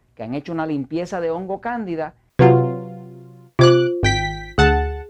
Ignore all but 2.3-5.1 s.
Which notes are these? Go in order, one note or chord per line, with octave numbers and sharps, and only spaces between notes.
C3 F#3 F4 B4 F#5
C3 F4 C5 D6 F#6
G#1 G5 B6
D2 G#4 F#5 A5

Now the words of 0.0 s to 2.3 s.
que han hecho una limpieza de hongo cándida